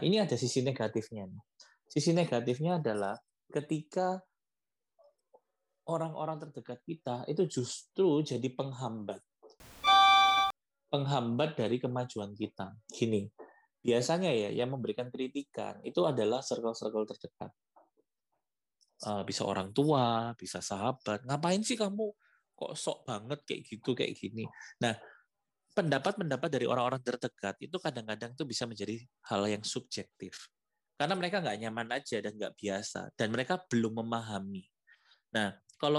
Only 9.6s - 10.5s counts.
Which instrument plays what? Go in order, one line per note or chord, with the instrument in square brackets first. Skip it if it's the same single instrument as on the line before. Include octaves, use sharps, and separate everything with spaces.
[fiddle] G5 D6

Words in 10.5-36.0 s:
Penghambat dari kemajuan kita. Gini, biasanya ya yang memberikan kritikan itu adalah circle-circle terdekat. Uh, bisa orang tua, bisa sahabat. Ngapain sih kamu kok sok banget kayak gitu kayak gini. Nah, pendapat-pendapat dari orang-orang terdekat itu kadang-kadang tuh bisa menjadi hal yang subjektif. Karena mereka nggak nyaman aja dan nggak biasa. Dan mereka belum memahami. Nah, kalau